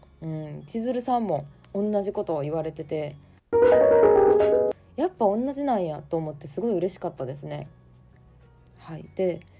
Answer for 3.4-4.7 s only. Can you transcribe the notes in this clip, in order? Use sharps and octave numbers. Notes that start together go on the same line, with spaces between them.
A#4
B4
D#5
C#5
A#4
G#4
G4
G#4
D#5
B4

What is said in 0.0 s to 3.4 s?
うん、千鶴さんも同じことを言われてて